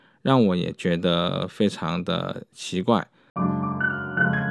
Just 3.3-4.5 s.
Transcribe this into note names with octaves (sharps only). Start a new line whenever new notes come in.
F#2 C#3 G#3 D4 D6
D6
F#6
F6
F2 C#3 G#3 F#6
G#6